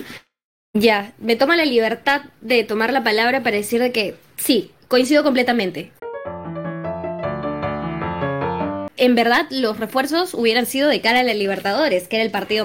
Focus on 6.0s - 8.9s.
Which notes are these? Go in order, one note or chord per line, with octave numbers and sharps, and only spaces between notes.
A#4
C#5
F2 D5
E3
D5
E3 C#5
F2 E5
F3 E5
E5
D2 D5
D3 D5
D2 D5
E3
F2
C#3 C#5
F2 A#4
G2 D4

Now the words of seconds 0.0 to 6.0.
Ya, me toma la libertad de tomar la palabra para decir de que sí, coincido completamente.